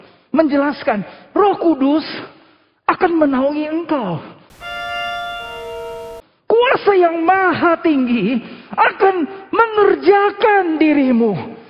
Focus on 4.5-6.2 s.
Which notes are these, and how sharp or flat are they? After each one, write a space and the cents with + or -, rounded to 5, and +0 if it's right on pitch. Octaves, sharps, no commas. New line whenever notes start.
D5 -5 F5 +0
A#4 +0 E5 +0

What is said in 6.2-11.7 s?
Kuasa yang maha tinggi akan mengerjakan dirimu.